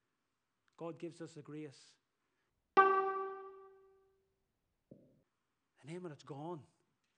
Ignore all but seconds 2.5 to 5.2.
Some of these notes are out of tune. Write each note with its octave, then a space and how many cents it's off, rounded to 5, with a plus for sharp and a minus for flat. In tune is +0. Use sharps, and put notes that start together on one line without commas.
G4 -25